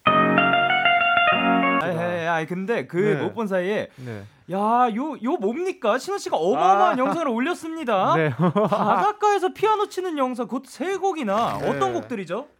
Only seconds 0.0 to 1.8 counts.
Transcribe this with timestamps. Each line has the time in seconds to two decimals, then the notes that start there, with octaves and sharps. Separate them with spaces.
0.07 C#3 F#3 A#3 D#4 D#5
0.38 F5
0.53 F5
0.70 F#5
0.85 F5
1.01 F5
1.17 F5
1.27 D#5
1.32 F#3 A#3 C#4 F5
1.63 C#5